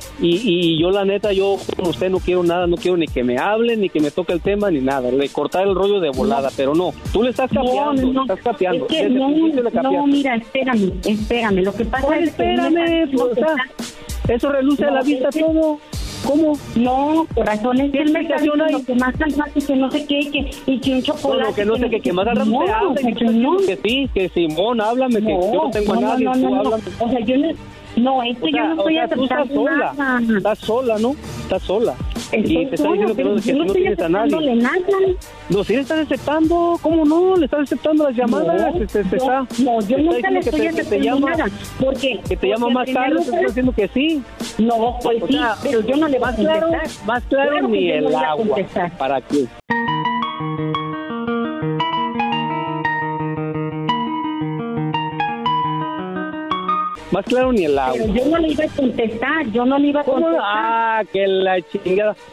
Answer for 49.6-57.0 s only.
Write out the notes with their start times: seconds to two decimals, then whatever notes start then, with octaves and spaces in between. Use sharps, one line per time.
49.70 A#3 A#5
49.88 D#3 B5
50.05 A#3 B5
50.22 D#4 C#6
50.40 D#3
50.58 D#3
50.75 D#3 C#6
50.93 D#4
51.10 A#3
51.27 A#3
51.45 D#4
51.62 D#3
51.80 E4 B5
51.93 A#3 B5
52.15 A#3 G#5
52.32 D#3 A#5
52.50 E4
52.67 D#3
52.85 D#3 A#5
53.02 D#3
53.20 D#3
53.37 D#3
53.55 D#3
53.72 D#3
53.89 A#3 B5
54.07 D#4
54.24 D#4
54.41 D#3
54.59 A#3
54.77 D#3
54.94 D#3 A#5
55.12 D#3
55.20 G#5
55.28 A#3
55.46 D#3 B5
55.64 D#3
55.81 D#4
55.99 F#3
56.16 D#4
56.33 D#4
56.51 F#3 C#6
56.68 D#4 D#6